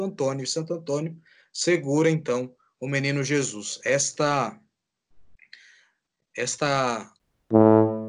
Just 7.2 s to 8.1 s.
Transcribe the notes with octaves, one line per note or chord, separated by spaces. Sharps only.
A2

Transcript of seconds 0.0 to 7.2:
Antônio, e Santo Antônio segura então o menino Jesus. Esta esta